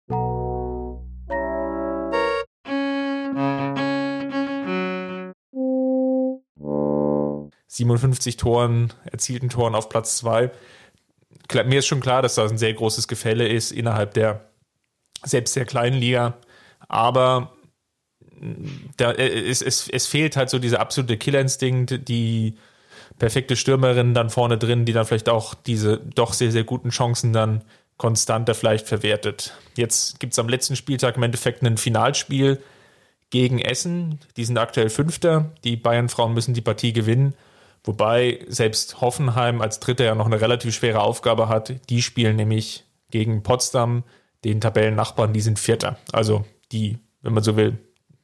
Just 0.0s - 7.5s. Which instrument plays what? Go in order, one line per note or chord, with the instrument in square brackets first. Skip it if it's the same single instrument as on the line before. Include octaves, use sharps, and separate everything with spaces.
[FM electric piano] B1 [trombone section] B2 [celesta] A4 F#5 A#5
[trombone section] G3 C#4 E4 [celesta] C#5 A#5 A#6
[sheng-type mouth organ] A#4 C#5 A#5 [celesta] B4
[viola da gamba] C#4
C#3
C#4
C#4
F#3
[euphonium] C4
D2